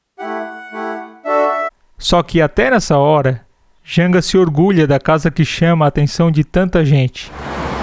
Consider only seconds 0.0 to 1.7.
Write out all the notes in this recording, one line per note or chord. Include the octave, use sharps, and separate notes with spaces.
A3 E4 G4 F#5
A3 E4 G4
D4 F#4 A4 E5